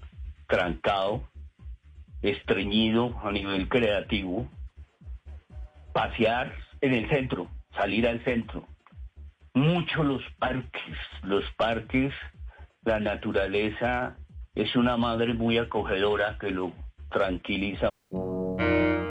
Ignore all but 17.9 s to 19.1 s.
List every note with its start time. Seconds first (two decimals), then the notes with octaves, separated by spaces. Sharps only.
18.13 D#1 F#2 F#3
18.59 F2 A#2 D#4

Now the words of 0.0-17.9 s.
trancado, estreñido a nivel creativo, pasear en el centro, salir al centro. Mucho los parques, los parques, la naturaleza es una madre muy acogedora que lo tranquiliza